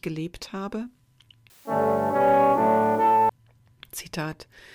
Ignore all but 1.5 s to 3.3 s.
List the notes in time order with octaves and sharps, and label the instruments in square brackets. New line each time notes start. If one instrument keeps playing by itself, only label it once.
[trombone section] G2 D3 A3 C#4
B2 G3 C#4
A2 F#3 A3 D4
A2 A4